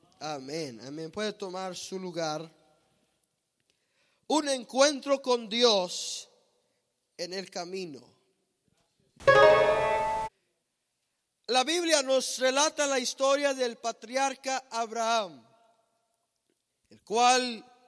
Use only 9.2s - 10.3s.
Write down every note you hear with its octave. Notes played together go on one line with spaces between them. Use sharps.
C#5
G#4
D#4
A3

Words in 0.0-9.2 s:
amén. Amén. Puede tomar su lugar. Un encuentro con Dios en el camino.